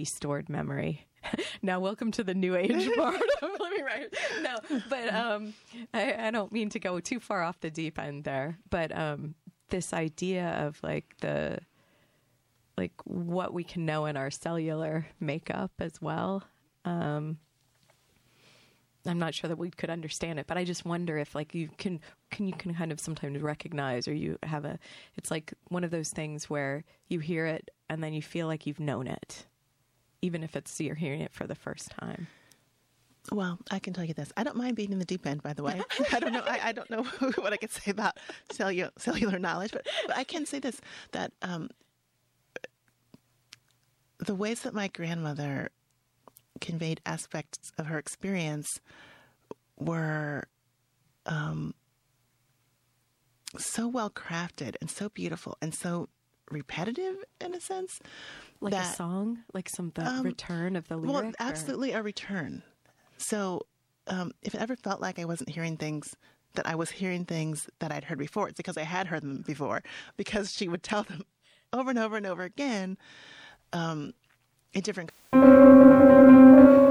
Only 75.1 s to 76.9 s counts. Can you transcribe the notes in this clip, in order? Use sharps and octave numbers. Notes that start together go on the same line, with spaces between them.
C4
C#4
C4
C#4
C4
C#4
C4
C#4
C4
C#4
C4
D4
C#4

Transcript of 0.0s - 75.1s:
stored memory. now, welcome to the new age part of living right. No, but um, I, I don't mean to go too far off the deep end there. But um, this idea of like the like what we can know in our cellular makeup as well. Um, I'm not sure that we could understand it, but I just wonder if like you can can you can kind of sometimes recognize or you have a it's like one of those things where you hear it and then you feel like you've known it, even if it's you're hearing it for the first time. Well, I can tell you this. I don't mind being in the deep end, by the way. I don't know. I, I don't know what I could say about cellular, cellular knowledge, but, but I can say this that um, the ways that my grandmother conveyed aspects of her experience were um, so well crafted and so beautiful and so repetitive in a sense. Like a song, like some the Um, return of the lyric. well, or- absolutely a return. So, um, if it ever felt like I wasn't hearing things, that I was hearing things that I'd heard before, it's because I had heard them before, because she would tell them over and over and over again um, in different